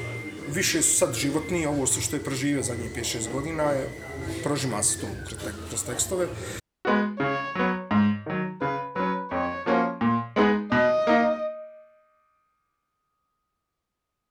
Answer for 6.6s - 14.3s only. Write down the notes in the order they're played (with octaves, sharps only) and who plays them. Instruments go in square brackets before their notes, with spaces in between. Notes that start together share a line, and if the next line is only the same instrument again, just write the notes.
[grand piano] G#3 B3 F#4
[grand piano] C#3 [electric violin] C#5
[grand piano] F#3 B3
G#2
D#3 F#3
[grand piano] C#3 [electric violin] B4
[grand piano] F#3 C#4 [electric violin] B4
[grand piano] F2 [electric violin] C#5
[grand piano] F3 A#3 C#4 F#4
A#2
G#3 B3 D#4 G#4
[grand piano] B2 [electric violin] D#5
[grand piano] A#3 D#4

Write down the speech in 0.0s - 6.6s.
više su sad životni, ovo su što je proživio zadnjih 5-6 godina, je, prožima se to kroz tek- kroz tekstove,